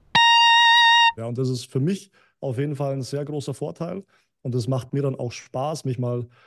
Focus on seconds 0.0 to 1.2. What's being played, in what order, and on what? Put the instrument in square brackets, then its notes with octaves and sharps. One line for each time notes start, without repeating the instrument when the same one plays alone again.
[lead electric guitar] A#5